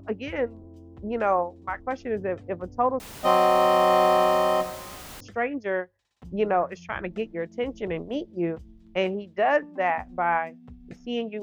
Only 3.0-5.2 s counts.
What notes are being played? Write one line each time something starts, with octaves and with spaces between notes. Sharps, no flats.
F#3 C4 D#5